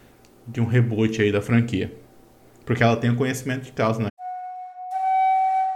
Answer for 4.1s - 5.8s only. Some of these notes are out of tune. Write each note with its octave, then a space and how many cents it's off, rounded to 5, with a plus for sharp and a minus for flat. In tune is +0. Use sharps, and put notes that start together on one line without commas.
F#5 -15
F#5 +45